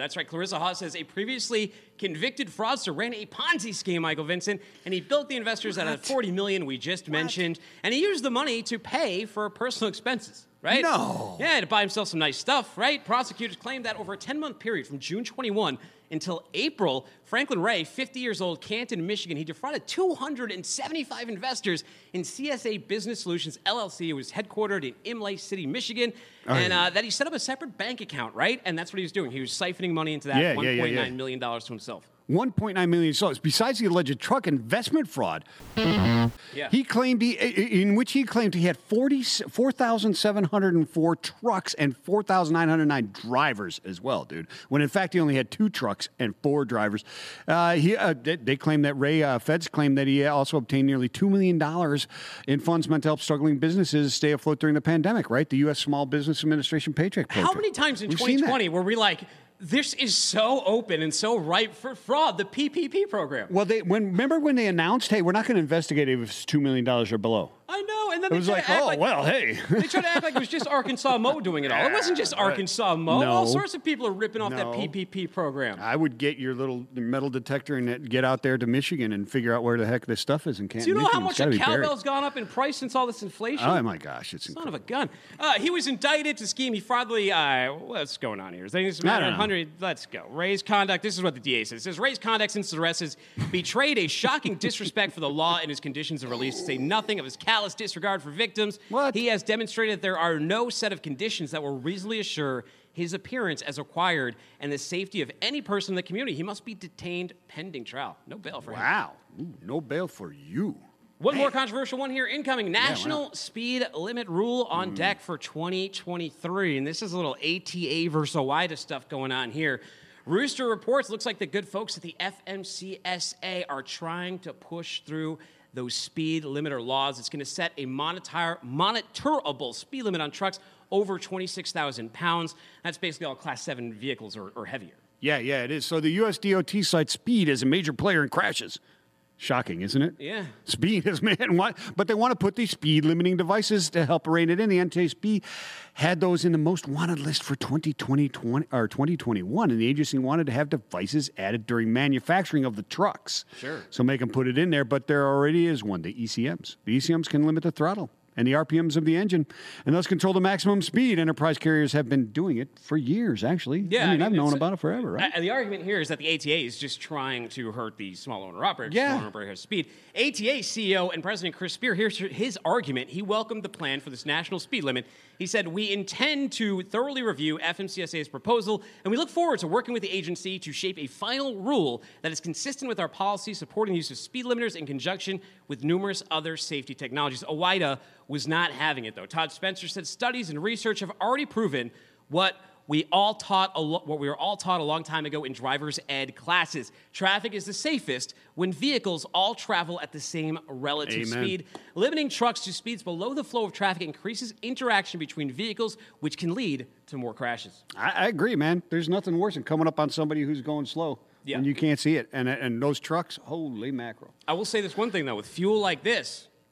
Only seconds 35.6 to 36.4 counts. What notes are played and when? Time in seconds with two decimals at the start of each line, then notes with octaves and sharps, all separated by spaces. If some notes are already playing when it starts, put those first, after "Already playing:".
35.78 A3
35.84 E3
35.91 G#3
35.97 F#2
36.04 A#2